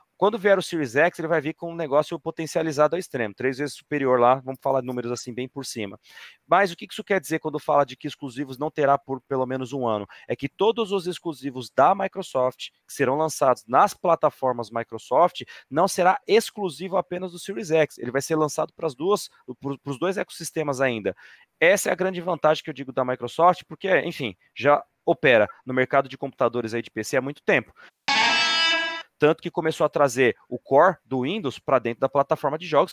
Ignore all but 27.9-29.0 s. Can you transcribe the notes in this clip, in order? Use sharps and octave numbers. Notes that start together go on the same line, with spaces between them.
C#4
A3
A#3
E4